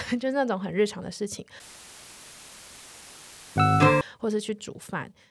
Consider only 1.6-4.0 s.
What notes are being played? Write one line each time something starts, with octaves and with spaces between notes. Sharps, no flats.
G#1 F#5 E6
D3 A#3 C5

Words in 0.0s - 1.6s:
就是那种很日常的事情，